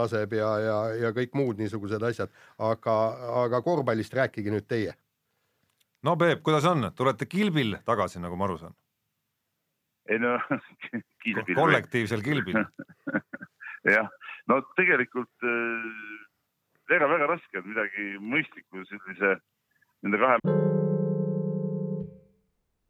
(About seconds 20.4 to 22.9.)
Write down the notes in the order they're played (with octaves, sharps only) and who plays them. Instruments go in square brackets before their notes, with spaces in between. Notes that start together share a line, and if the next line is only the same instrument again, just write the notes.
[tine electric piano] D#3 F#3 G3 G#4 A4 C5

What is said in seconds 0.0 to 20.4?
laseb ja, ja, ja kõik muud niisugused asjad, aga, aga korvpallist rääkige nüüd teie. no Peep, kuidas on, tulete kilbil tagasi, nagu ma aru saan? ei no kilbil. kollektiivsel kilbil jah, no tegelikult väga-väga äh, raske on midagi mõistlikku sellise nende kahe